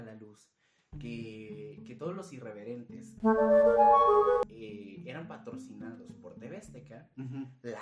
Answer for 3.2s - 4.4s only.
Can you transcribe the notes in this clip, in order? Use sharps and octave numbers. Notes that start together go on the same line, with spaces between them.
A3
D5
D5
A#4
G#5
C#6
G#4
B4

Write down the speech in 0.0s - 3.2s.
la luz que, todos los irreverentes